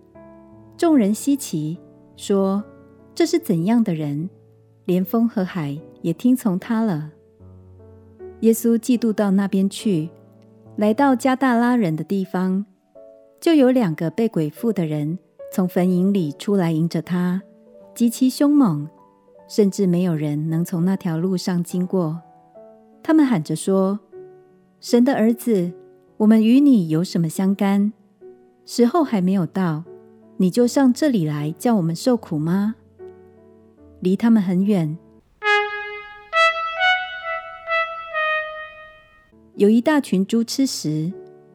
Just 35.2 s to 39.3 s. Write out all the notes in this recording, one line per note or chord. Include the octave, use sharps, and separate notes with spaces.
G#4
E5
F#5
E5
E5
D#5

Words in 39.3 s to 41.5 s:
有一大群猪吃食，